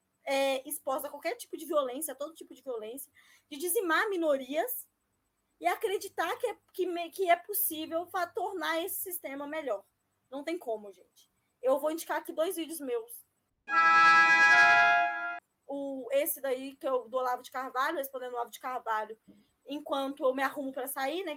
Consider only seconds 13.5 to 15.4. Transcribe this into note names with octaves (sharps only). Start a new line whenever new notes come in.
E4 G#5 E6
F5